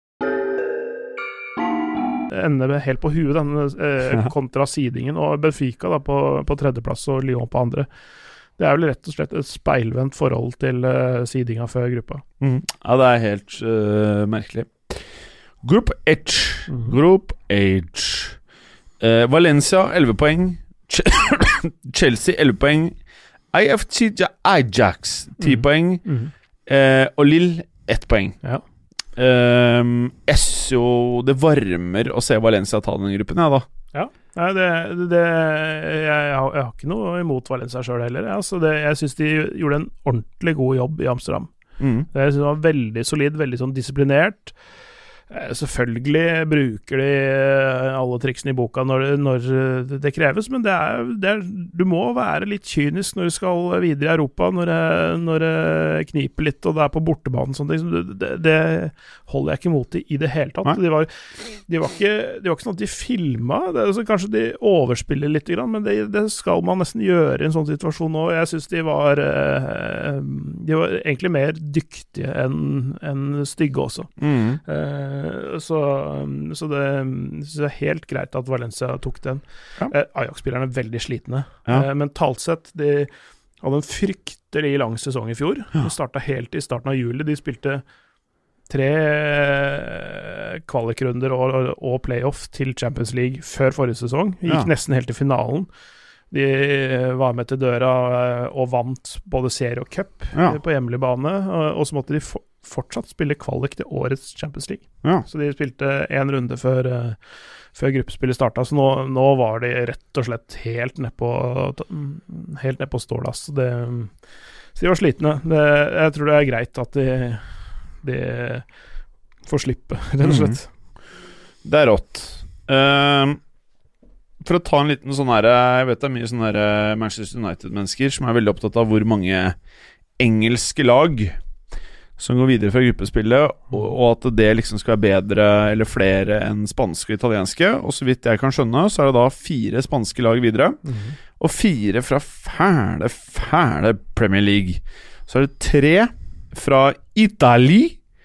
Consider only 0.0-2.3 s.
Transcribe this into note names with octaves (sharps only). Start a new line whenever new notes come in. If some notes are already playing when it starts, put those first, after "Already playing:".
C4 G4 A4 C#5 G6
A#4 B4
D6 F6 C#7 D7
A#3 D#4 E4 F5 A5 B6
G#3 B3 F#5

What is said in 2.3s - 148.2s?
ende helt på huet, denne, eh, kontra sidingen. Og Benfica da på, på tredjeplass og Lyon på andre. Det er vel rett og slett et speilvendt forhold til eh, sidinga før gruppa. Mm. Ja, det er helt uh, merkelig. Group H. Mhm. Group H. Uh, Valencia 11 poeng. Ch Chelsea 11 poeng. Ja- Ajax 10 mm. poeng. Mm. Eh, og Lill 1 poeng. Ja. Um, Essio Det varmer å se Valencia ta den gruppen, jeg, da. Nei, det, det jeg, jeg, har, jeg har ikke noe imot Valencia sjøl heller. jeg. Altså det, jeg syns de gjorde en ordentlig god jobb i Amsterdam. Mm. Jeg synes det var veldig solid, veldig sånn disiplinert. Eh, Selvfølgelig bruker de eh, alle triksene i boka når, når det kreves, men det er, det er, du må være litt kynisk når du skal videre i Europa, når det, når det kniper litt og det er på bortebane. og Sånne ting. Det, det holder jeg ikke mot i i det hele tatt. De var, de, var ikke, de var ikke sånn at de filma. Er kanskje de overspiller litt, men det, det skal man nesten gjøre i en sånn situasjon nå. Jeg syns de var eh, De var egentlig mer dyktige enn en stygge også. Mm. Eh, så, så det så det er helt greit at Valencia tok den. Ja. Eh, Ajax-spillerne er veldig slitne. Ja. Eh, mentalt sett De hadde en fryktelig lang sesong i fjor. Ja. De starta helt i starten av juli. De spilte tre eh, kvalikrunder og, og, playoff til Champions League før forrige sesong. Gikk nesten helt til finalen. De eh, var med til døra eh, og vant både serie og cup Ja. eh, på hjemlig bane. Og, så måtte de for, fortsatt spille kvalik til årets Champions League. Ja. Så de spilte én runde før, eh, før gruppespillet starta. Så nå, nå var de rett og slett helt nedpå Helt nedpå ståla. Så, så de var slitne. Det, jeg tror det er greit at de, de får slippe, rett og slett. Det er rått. Uh, for å ta en liten sånn her Jeg vet det er mye sånne eh, Manchester United-mennesker som er veldig opptatt av hvor mange engelske lag som går videre fra gruppespillet, og, og at det liksom skal være bedre eller flere enn spanske og italienske. Og så vidt jeg kan skjønne, så er det da fire spanske lag videre. Og fire fra fæle, fæle Premier League. Så er det tre fra Italia.